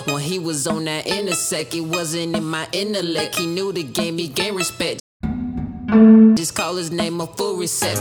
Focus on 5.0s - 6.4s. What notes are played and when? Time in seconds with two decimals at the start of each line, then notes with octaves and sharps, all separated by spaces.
5.23 B3
5.57 B3
5.88 G#3
5.92 A3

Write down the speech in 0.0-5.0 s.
When he was on that intersect, it wasn't in my intellect. He knew the game, he gained respect.